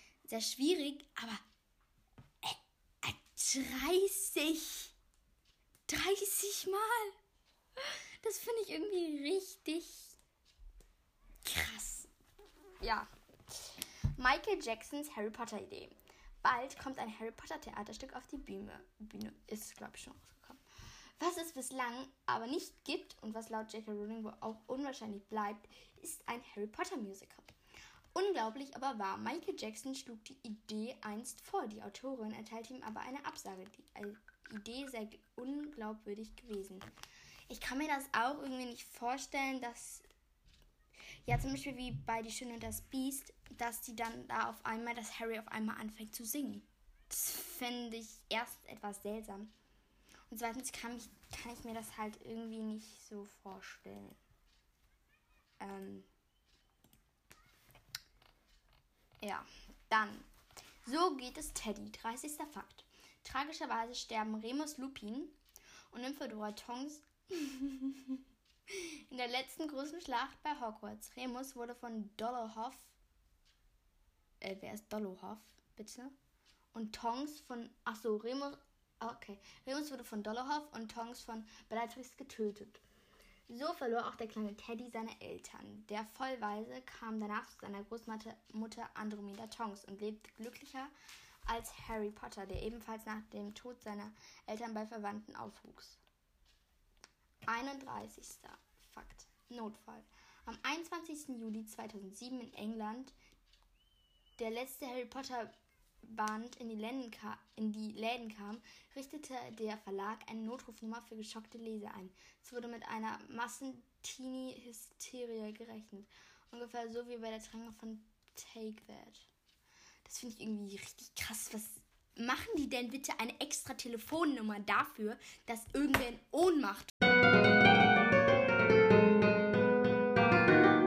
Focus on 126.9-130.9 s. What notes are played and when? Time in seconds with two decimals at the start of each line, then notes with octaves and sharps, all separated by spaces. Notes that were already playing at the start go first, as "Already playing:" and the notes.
127.02 B3 F#5
127.23 F5
127.33 G#3
127.44 F#5
127.61 A#3 F#5 G5
127.75 G5
127.80 F#5
127.96 A#3 D5
128.12 C#5
128.28 C4 C5
128.48 A#4
128.59 A3
128.70 A4
128.90 G#3
129.22 G#3
129.53 B3
129.84 B3
130.16 A#3 G4
130.32 F4
130.48 D#3 F#4
130.63 G4